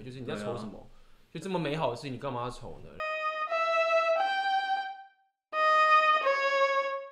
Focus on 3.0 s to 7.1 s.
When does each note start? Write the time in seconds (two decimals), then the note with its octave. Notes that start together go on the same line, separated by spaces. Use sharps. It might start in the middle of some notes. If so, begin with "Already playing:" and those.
Already playing: D#5
3.49 E5
4.18 G5
5.55 D#5
6.23 C#5